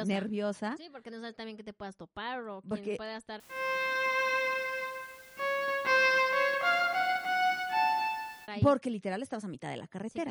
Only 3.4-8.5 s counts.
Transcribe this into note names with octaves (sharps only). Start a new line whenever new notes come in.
C5
C#5
C5
C#5
F5
F#5
F#5
A5